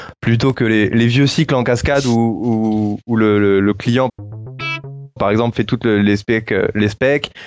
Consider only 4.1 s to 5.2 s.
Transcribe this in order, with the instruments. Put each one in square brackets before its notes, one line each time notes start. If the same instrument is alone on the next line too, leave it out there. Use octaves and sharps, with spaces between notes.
[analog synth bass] G#2
A2
C3
[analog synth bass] C#3 [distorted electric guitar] E4
[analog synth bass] C#3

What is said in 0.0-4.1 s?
plutôt que les, les vieux cycles en cascade où, où, où le, le, le client